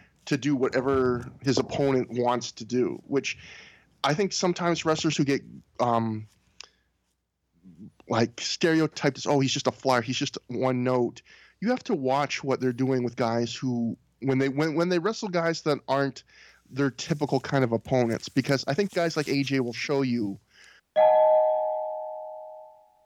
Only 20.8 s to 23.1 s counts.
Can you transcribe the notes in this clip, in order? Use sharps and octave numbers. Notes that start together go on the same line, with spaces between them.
D#5 F#5 G#5 A5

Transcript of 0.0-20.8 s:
to do whatever his opponent wants to do, which I think sometimes wrestlers who get um, like stereotyped as oh he's just a flyer, he's just one note. You have to watch what they're doing with guys who when they when when they wrestle guys that aren't their typical kind of opponents because I think guys like AJ will show you